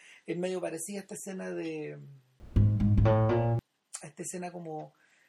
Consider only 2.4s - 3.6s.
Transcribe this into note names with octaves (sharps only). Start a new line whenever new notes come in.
G#2
G#2
G#2
A2
A#2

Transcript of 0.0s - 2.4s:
Es medio parecida a esta escena de.